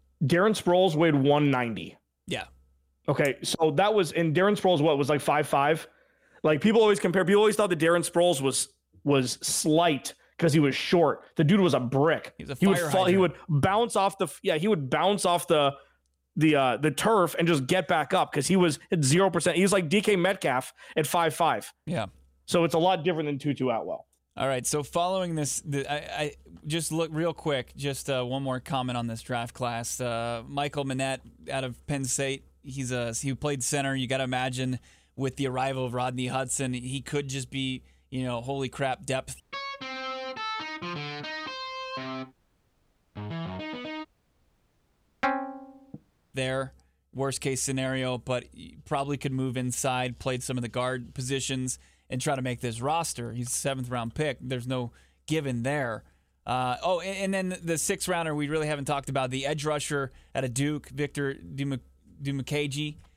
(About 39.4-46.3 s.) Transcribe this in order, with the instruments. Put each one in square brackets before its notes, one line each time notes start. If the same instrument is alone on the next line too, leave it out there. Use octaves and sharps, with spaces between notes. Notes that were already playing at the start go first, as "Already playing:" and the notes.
[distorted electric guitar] C#5
C4
A4
D#4
F3
D3
D#4
C5
C3
[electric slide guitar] G#2
E3
F#2
D#4
B3
D#4
[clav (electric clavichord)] C4 C#4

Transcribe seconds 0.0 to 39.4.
Darren Sproles weighed 190. yeah. Okay, so that was and Darren Sproles what was like five five. Like people always compare. People always thought that Darren Sproles was was slight because he was short. The dude was a brick. He's a he would fall. He would bounce off the yeah. He would bounce off the the uh the turf and just get back up because he was at zero percent. He's like DK Metcalf at five five. Yeah. So it's a lot different than Tutu Atwell. All right. So following this, the, I, I just look real quick. Just uh, one more comment on this draft class. Uh, Michael Menet out of Penn State. He's a he played center. You got to imagine with the arrival of Rodney Hudson, he could just be you know holy crap depth